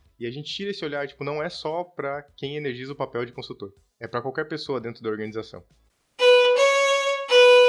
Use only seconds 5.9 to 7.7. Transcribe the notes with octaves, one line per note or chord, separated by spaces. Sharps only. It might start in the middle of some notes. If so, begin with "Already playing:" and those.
B4
C#5
B4